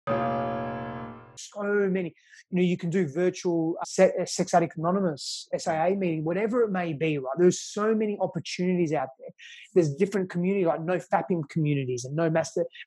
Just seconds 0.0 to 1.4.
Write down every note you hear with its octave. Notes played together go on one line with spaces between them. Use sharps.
F1 A#2 F4 C#5 D#6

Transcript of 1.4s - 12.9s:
so many you know you can do virtual se- uh, sex addict anonymous saa meeting whatever it may be right there's so many opportunities out there there's different communities like no fapping communities and no master